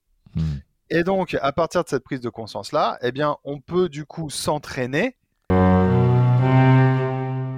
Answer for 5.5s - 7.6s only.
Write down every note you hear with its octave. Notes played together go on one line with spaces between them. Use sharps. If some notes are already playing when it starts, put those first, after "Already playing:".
Already playing: F#2
B2
C3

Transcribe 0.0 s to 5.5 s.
Hmm. Et donc, à partir de cette prise de conscience-là, eh bien, on peut du coup s'entraîner